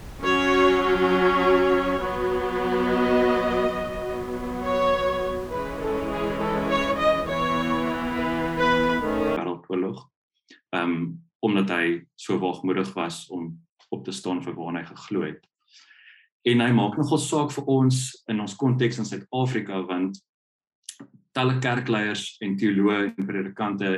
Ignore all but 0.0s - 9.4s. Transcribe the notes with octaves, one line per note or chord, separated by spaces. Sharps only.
F#3 C#4 C#5
C#5
F#3 B3
D#5
F#3 B3
C#5
E3 G#3 C#4 B4
A4
G#4
A4
C#5
D#5
E3 B3 C#5
B4
B4
D#3 A3 C#4